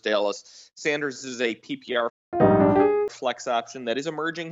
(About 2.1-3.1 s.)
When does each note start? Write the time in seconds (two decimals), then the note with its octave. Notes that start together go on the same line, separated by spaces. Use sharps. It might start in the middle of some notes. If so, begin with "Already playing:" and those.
2.33 F4
2.40 A#1 G#2 G3 D#4
2.60 D4
2.76 G4
2.80 G#4